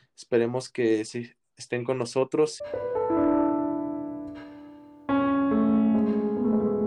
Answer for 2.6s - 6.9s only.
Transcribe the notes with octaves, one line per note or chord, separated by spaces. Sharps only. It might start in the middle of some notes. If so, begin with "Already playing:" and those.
Already playing: D5
B4
A4
E4
D4
C#4
A3
G#3
B3
A3
G#3
A3